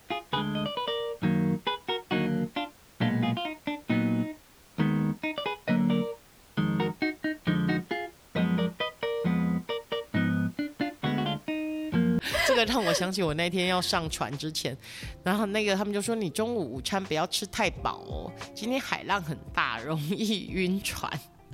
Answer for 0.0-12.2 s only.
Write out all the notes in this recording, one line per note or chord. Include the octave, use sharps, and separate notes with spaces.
F4 G#4
D2 D3 G#3 G#4 B4
D#5
D5
B4
A#4 D5
F#2 D#3 F#3 A#3
G#4 B4
F#4 A#4
D#2 D3 F#3 A#3 D#4 F#4
D4 F4
B1 A#2 G#3 B3 D4 F4
F4 G#4
F4
D#4
D4
A#2 F#3 B3 D#4
D#2 D#3 G#3 B3
D#4
D5
G#4 B4
D2 D3 F#3 A#3 B4 D#5
A#4 D5
F2 D#3 G#3
F#4 A#4
D#4 F#4
D#4
F2 D3 F3 G#3 D#4
D#4 F#4
F4 G#4
F#2 F3 G#3 B3 B4 D#5
A#4 D5
B4 D#5
A#4 D5
F2 F3 G#3 B3
A#4 D5
A#4 D5
G#2 F3 B3 D#4
D4
D4 F4
D2 D3 G#3 B3 D#4 F#4
F#4
D4 F4
D#4
F#2 F3 A#3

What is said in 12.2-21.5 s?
这个让我想起我那天要上船之前，然后那个他们就说你中午午餐不要吃太饱哦，今天海浪很大，容易晕船。